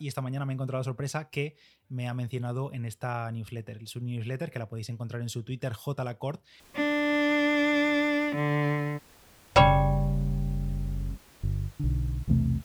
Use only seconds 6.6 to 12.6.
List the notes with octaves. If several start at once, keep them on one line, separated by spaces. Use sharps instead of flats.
D4
D3
F#1 C#3 G3 C#5
G1
B1 D3
B1 E2 C3 A3